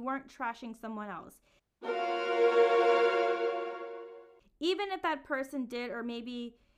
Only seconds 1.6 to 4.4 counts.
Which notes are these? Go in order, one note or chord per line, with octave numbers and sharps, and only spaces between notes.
F4 F#4 A#4 C#5 F5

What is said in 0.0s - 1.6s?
weren't trashing someone else,